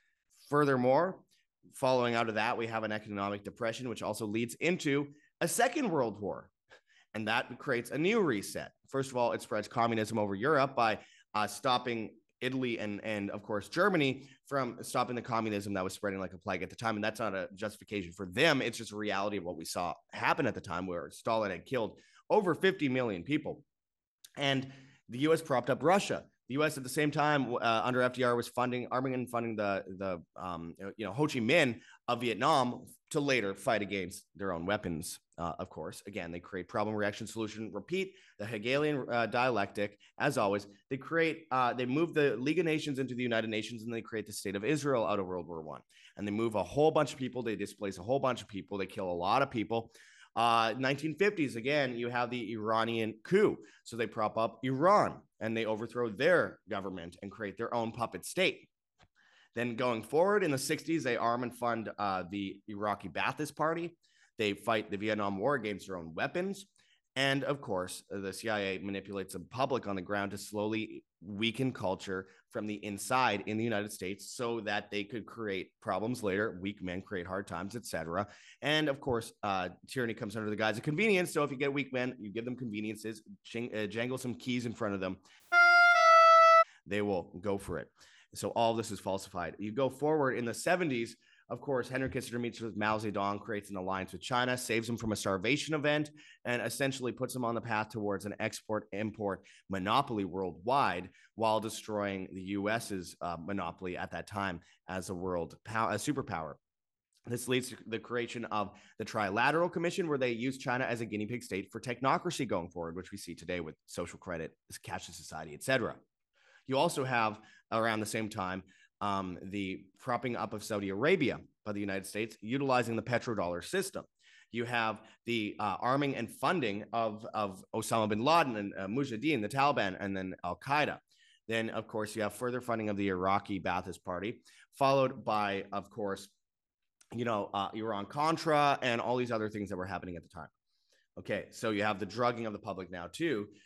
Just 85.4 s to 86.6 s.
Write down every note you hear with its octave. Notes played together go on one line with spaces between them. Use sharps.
F5
E5